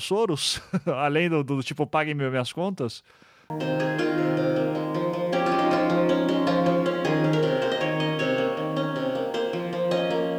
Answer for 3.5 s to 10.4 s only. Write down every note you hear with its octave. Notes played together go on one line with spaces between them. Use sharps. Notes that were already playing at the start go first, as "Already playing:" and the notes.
Already playing: D#3 A#3
C3 C5
A#3 G#4
D#3 F4
C3
C3
A#3
G#3
F3
F3
C#4 G4
F4
G#3
D#4
F3 F4
F3
C#4
G#3
F3 F4
F3
C#4
D#3 G#4
C#4
A#4
C3
A#3 C5
D#5
D#3 C#5
C#4 D#5
C3 C#5
A#3
D#3
C#4 D#5
C3
A#3
A#3 C5
F3
F3
C#4 D#5
A#3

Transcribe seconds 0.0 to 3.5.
Soros? Além do, do tipo, paguem minhas contas?